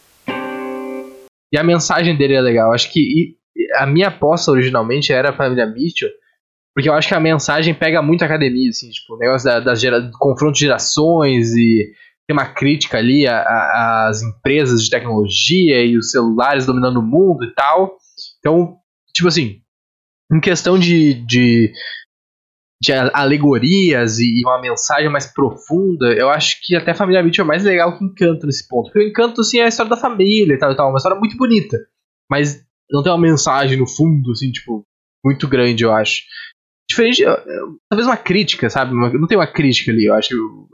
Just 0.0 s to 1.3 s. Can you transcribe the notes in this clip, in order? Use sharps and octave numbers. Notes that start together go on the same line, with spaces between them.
C4 D4 G4 G#4 C5 C#5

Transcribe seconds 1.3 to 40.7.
E a mensagem dele é legal. Acho que a minha aposta originalmente era a família Mitchell, porque eu acho que a mensagem pega muito a academia, assim, tipo, o negócio da, das gera, do confronto de gerações e tem uma crítica ali às empresas de tecnologia e os celulares dominando o mundo e tal. Então, tipo assim, em questão de, de, de alegorias e uma mensagem mais profunda, eu acho que até família Mitchell é mais legal que Encanto nesse ponto. Porque o Encanto, assim, é a história da família e tal e tal, uma história muito bonita. Mas não tem uma mensagem no fundo, assim, tipo, muito grande, eu acho. Diferente, talvez uma crítica, sabe? Não tem uma crítica ali, eu acho.